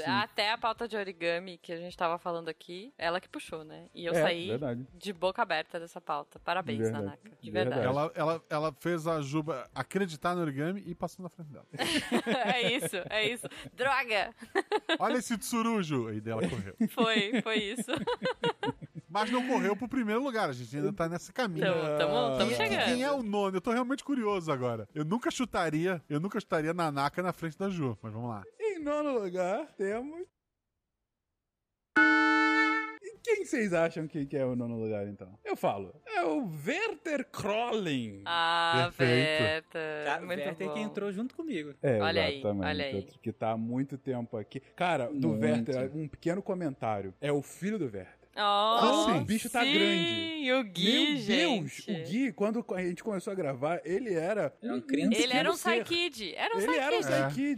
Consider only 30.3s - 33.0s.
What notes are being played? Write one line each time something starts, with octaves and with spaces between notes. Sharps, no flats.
D#4 A4 F#6